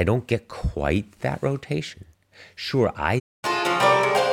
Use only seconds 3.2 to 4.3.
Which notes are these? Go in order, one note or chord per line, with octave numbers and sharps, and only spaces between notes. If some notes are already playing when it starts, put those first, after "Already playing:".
G#3 F4 A4
F3 C#4
G3 A4 A#4 D5
G#3
D4 C5 F5 G5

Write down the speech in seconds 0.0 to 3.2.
don't get quite that rotation. Sure, I